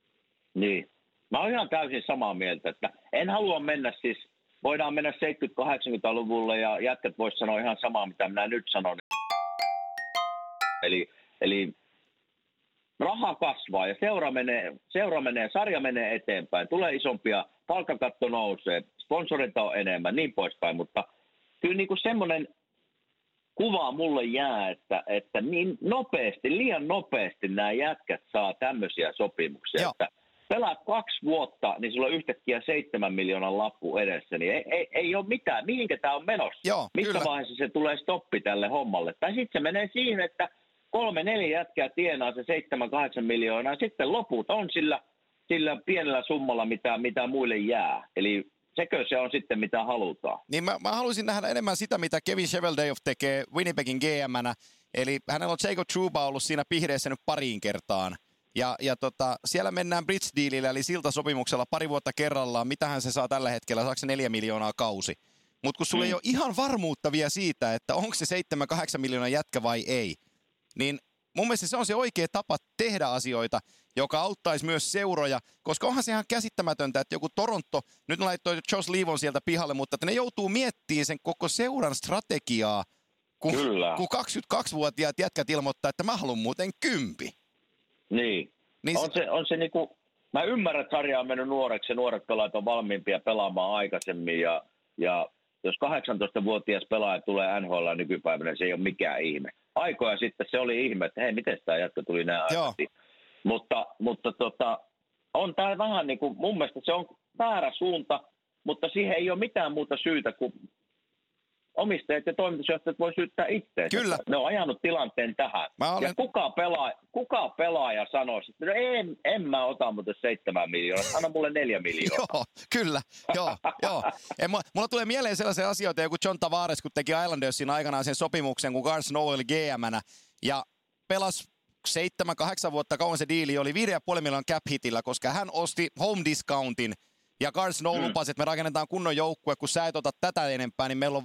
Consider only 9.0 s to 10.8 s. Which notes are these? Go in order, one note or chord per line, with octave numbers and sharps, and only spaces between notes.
A5 C#6 D#7
F5 G5 D6
F5 G5
A#6
F5 C6 D#6
G5 E6 F6 A6 B6 D#7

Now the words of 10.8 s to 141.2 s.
Eli, eli raha kasvaa ja seura menee, seura menee, sarja menee eteenpäin, tulee isompia, palkkakatto nousee, sponsoreita on enemmän, niin poispäin, mutta kyllä niin kuin semmoinen kuva mulle jää, että, että niin nopeasti, liian nopeasti nämä jätkät saa tämmöisiä sopimuksia, Joo. että pelaat kaksi vuotta, niin sulla on yhtäkkiä seitsemän miljoonan lappu edessä, niin ei, ei, ei ole mitään. Mihinkä tämä on menossa? Joo, Missä kyllä. vaiheessa se tulee stoppi tälle hommalle? Tai sitten se menee siihen, että kolme, neljä jätkää tienaa se seitsemän, kahdeksan miljoonaa, sitten loput on sillä, sillä pienellä summalla, mitä, mitä muille jää. Eli sekö se on sitten, mitä halutaan. Niin mä, mä haluaisin nähdä enemmän sitä, mitä Kevin Sheveldayoff tekee Winnipegin GM-nä. Eli hänellä on Jacob Truba ollut siinä pihdeessä nyt pariin kertaan– ja, ja tota, siellä mennään bridge dealillä, eli siltasopimuksella pari vuotta kerrallaan. Mitähän se saa tällä hetkellä? Saako se neljä miljoonaa kausi? Mutta kun sulla mm. ei ole ihan varmuutta vielä siitä, että onko se 7-8 miljoonaa jätkä vai ei, niin mun mielestä se on se oikea tapa tehdä asioita, joka auttaisi myös seuroja, koska onhan se ihan käsittämätöntä, että joku Toronto, nyt laittoi Josh Leavon sieltä pihalle, mutta että ne joutuu miettimään sen koko seuran strategiaa, kun, kun 22-vuotiaat jätkät ilmoittaa, että mä haluan muuten kympi. Niin. niin on, se, on se niinku, mä ymmärrän, että sarja on mennyt nuoreksi ja nuoret pelaajat on valmiimpia pelaamaan aikaisemmin ja, ja jos 18-vuotias pelaaja tulee NHL nykypäivänä, se ei ole mikään ihme. Aikoja sitten se oli ihme, että hei, miten tämä jatka tuli näin aikaisin. Mutta, mutta tota, on tämä vähän niin kuin, mun mielestä se on väärä suunta, mutta siihen ei ole mitään muuta syytä kuin omistajat ja toimitusjohtajat voi syyttää itseensä. Kyllä. Ne on ajanut tilanteen tähän. Mä olen... Ja kuka, pelaa, kuka pelaaja sanoo, että no en, en mä ota muuten seitsemän miljoonaa, anna mulle neljä miljoonaa. joo, kyllä. Joo, joo. En, mulla tulee mieleen sellaisia asioita, joku John Tavares, kun teki Islandersin aikanaan sen sopimuksen, kun Carson oli gm ja pelasi seitsemän, kahdeksan vuotta kauan se diili oli 5,5 miljoonan cap hitillä, koska hän osti home discountin– ja Carson Snow mm. lupasi, että me rakennetaan kunnon joukkue, kun sä et ota tätä enempää, niin meillä on